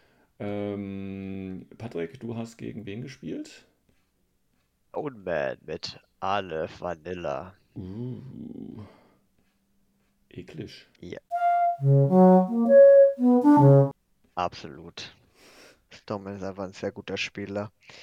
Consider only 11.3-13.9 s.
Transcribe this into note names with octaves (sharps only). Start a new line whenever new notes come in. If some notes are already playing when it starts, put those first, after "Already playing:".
F5
C#3
F#3
A#3
C#5
B3
D4
C#3